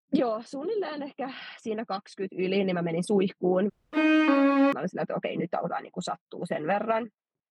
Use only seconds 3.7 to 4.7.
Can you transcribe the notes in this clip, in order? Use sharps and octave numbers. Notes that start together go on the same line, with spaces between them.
D#4
C#4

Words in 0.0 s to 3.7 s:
Joo, suunnilleen ehkä siinä 20 yli, niin mä menin suihkuun.